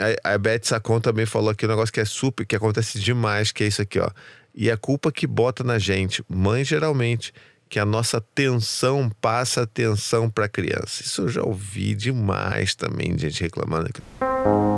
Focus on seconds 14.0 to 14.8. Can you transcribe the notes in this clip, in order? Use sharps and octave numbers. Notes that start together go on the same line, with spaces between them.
C4
G#2